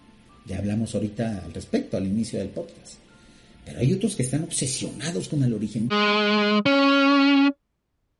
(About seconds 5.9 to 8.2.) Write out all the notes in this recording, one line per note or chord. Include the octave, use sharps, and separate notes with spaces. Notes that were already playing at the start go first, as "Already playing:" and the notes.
Already playing: G#3
C#4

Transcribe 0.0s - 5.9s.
Ya hablamos ahorita al respecto, al inicio del podcast. Pero hay otros que están obsesionados con el origen.